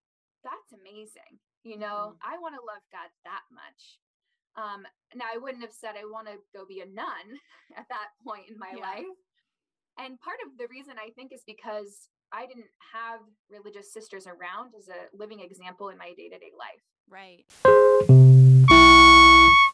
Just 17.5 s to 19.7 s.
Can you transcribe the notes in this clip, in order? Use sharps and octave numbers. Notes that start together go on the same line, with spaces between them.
G#4 C5
C3
B1 E4 C#6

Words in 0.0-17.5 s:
that's amazing. You know, mm-hmm. I want to love God that much. Um, now, I wouldn't have said I want to go be a nun at that point in my yeah. life. And part of the reason I think is because I didn't have religious sisters around as a living example in my day to day life. Right.